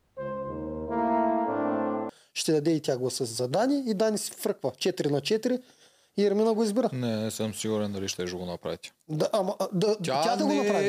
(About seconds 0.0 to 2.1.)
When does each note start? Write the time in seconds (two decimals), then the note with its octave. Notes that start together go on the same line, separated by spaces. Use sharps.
0.18 C#2 C5
0.48 D#2
0.89 A3 A#3 E4
1.46 A2 A3 C4 D4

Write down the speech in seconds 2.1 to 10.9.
ще даде и тя гласа за Дани и Дани си фръква 4 на 4 и Ермина го избира. Не, не съм сигурен дали ще го направите. Да, ама, да, Тя, тя, да го не направи.